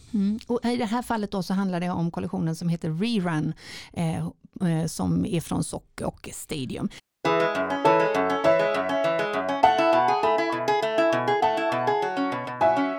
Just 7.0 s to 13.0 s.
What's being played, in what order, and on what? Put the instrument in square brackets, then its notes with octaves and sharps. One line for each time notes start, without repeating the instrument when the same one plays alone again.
[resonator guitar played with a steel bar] E3 [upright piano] G#4 B4
[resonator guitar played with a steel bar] G#3
F#2
C#4
[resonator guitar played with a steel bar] E3 [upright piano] A4 C#5
[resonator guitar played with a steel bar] G#3
F#2
C#4
[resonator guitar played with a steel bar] E3 [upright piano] C#5 E5
[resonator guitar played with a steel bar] G#3
F#2
C#4
E3
G#3
F#2
C#4
[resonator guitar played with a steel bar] A3 [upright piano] F#5 A5
[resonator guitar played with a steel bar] E4
B2
G#4
[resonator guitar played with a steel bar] A3 [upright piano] G#5 B5
[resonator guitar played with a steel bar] E4
B2
G#4
A3
E4
B2
G#4
[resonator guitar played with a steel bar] A3 [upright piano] F#5 A5
[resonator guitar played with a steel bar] E4
B2
G#4
F#3
C#4
B2
B2
[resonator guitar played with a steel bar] F#3 [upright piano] E5 G#5
[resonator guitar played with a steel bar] C#4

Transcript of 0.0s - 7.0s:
Mm. Och I det här fallet då så handlar det om kollektionen som heter Rerun Eh, Eh, som är från Sock och Stadium.